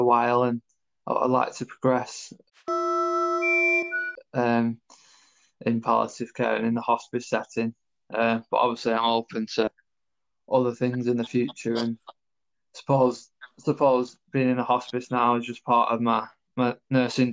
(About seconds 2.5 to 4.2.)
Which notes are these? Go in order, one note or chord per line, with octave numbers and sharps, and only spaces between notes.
F4 E5 E6
D7
F#6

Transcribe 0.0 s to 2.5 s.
while and I'd like to progress